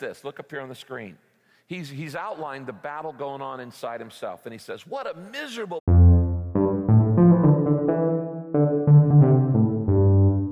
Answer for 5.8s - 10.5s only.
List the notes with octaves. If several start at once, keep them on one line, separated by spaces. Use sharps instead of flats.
F2
G2
A2
F3
E3
D3
D3
E3
D3
D3
D3
C3
A2
G2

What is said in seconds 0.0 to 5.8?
this look up here on the screen. He's, he's outlined the battle going on inside himself. And he says, What a miserable